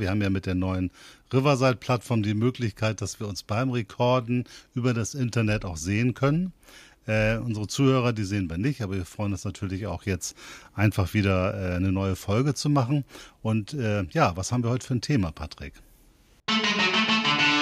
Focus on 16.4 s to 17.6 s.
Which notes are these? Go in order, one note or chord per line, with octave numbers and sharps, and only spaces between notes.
A3
G#3
F#3
A3
A3
D3
D3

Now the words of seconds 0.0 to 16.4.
Wir haben ja mit der neuen Riverside-Plattform die Möglichkeit, dass wir uns beim Rekorden über das Internet auch sehen können. Äh, unsere Zuhörer, die sehen wir nicht, aber wir freuen uns natürlich auch jetzt einfach wieder äh, eine neue Folge zu machen. Und äh, ja, was haben wir heute für ein Thema, Patrick?